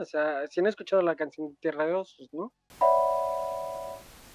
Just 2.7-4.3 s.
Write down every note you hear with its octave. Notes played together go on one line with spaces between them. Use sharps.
C#5 D5 E5 F#5 B5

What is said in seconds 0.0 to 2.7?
O sea, si han escuchado la canción de Tierra de Osos, ¿no?